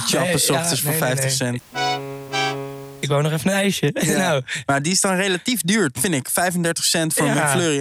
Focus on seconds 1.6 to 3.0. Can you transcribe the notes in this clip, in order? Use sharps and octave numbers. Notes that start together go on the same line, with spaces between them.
C#3 E4 B4 F#5
C#3 E4 G4 C#5 G5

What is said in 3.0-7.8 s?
Ik wou nog even een ijsje. Nou. Maar die is dan relatief duur, vind ik. 35 cent voor een McFlurry.